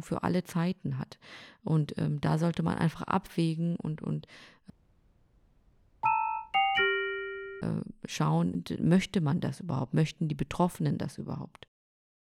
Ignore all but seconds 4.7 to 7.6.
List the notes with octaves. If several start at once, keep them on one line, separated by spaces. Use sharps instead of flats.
A5 A#5 E6 D#7 E7
G5 D#6 C7 C#7 F7
G4 F6 A#6 D7 F#7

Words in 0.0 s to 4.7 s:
für alle Zeiten hat. Und ähm, da sollte man einfach abwägen und, und